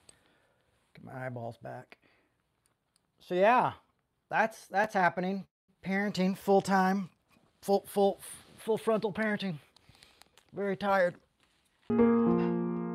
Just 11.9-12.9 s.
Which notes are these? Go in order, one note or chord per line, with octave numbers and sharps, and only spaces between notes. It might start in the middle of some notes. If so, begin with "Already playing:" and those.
Already playing: A#2 G#4
A#3
F3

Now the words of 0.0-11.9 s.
get my eyeballs back. So yeah, that's that's happening parenting full time, full full full frontal parenting. Very tired.